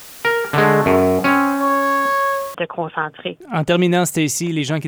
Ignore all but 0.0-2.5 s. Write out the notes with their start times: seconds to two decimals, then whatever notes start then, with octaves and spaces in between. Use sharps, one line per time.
0.25 A#4
0.53 D3 G#3 A3
0.86 F#2
1.24 C4 C#4
1.61 C#5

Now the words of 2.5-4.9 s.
de concentrer. En terminant, Stacy, les gens qui